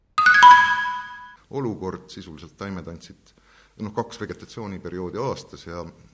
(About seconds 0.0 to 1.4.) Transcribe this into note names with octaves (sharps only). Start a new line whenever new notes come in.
D#6
F#6
G#6
B5
G#6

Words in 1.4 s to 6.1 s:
olukord, sisuliselt taimed andsid noh, kaks vegetatsiooniperioodi aastas ja,